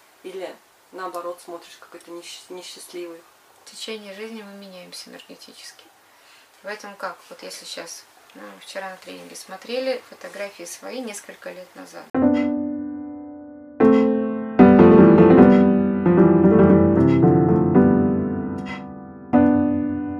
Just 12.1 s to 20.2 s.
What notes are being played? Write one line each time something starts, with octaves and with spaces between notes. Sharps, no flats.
C4
B3 D4
A3 C4
G3 B3
F3 A3
A3
E3 G3
F3 A3
C4
G3 B3
F3
E3 G3
G3
A3
E3 G3
E3 G3
C3 E3
D3 F3
F3 A3
G3 B3
B3 D4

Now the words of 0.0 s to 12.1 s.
или наоборот смотришь какой-то несч- несчастливый? В течение жизни мы меняемся энергетически. Поэтому как, вот если сейчас, ну, вчера на тренинге смотрели фотографии свои несколько лет назад,